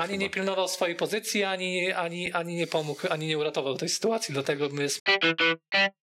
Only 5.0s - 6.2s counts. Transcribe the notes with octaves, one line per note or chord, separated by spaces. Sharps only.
G3
E3
E3
G3